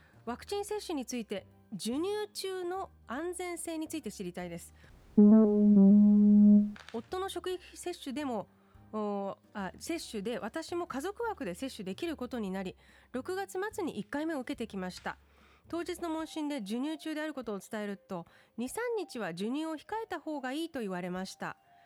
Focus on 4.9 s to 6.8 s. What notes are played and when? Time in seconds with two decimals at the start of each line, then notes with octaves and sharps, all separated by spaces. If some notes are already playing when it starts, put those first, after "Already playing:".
5.17 G#3
5.31 A3
5.44 G#3
5.76 G3
5.91 G#3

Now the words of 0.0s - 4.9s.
ワクチン接種について授乳中の安全性について知りたいです。